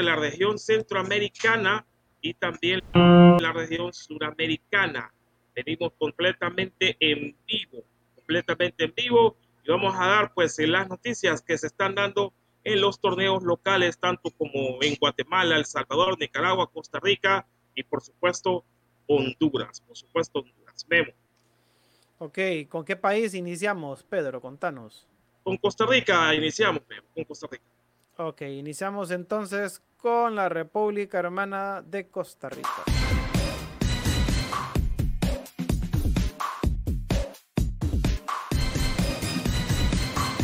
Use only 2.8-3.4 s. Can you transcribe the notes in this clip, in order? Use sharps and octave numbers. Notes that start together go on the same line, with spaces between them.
F3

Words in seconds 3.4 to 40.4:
la región suramericana. Venimos completamente en vivo, completamente en vivo y vamos a dar pues las noticias que se están dando en los torneos locales, tanto como en Guatemala, El Salvador, Nicaragua, Costa Rica y por supuesto Honduras, por supuesto Honduras. Memo. Ok, ¿con qué país iniciamos, Pedro? Contanos. Con Costa Rica iniciamos, Memo, con Costa Rica. Ok, iniciamos entonces con la República Hermana de Costa Rica.